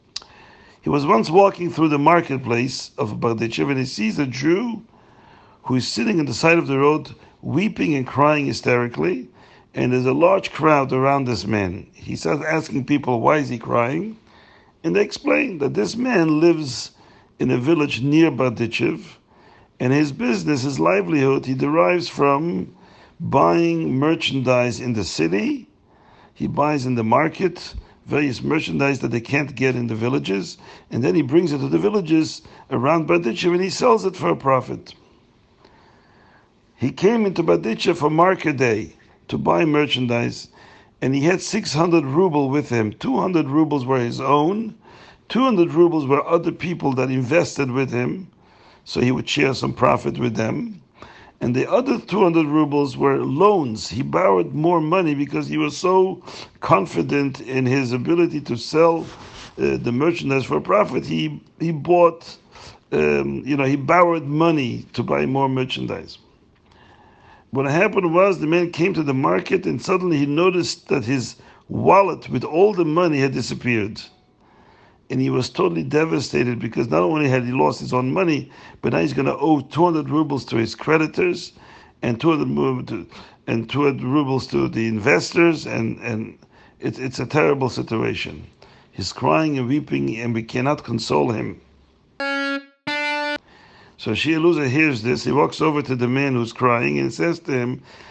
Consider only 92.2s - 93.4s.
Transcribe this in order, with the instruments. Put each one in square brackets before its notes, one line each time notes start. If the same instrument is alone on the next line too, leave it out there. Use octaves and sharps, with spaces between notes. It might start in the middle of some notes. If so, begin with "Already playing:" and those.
Already playing: [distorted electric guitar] C#4
D4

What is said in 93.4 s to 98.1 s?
So Shia hears this. He walks over to the man who's crying and says to him,